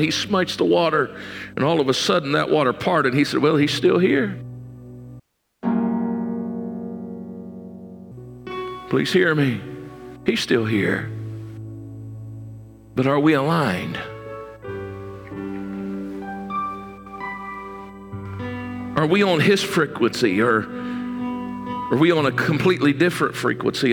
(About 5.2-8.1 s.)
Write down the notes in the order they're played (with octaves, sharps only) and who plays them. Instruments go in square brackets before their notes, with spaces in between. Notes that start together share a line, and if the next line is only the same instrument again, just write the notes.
[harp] F#2 A#2 G3 A#3 C#4 E4